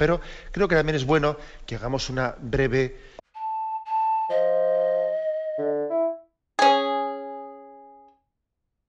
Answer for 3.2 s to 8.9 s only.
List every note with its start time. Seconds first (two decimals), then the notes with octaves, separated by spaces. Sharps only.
3.35 A5
3.86 A5
4.30 F3 D#5
5.58 D3
5.90 E4
6.59 C#4 G#4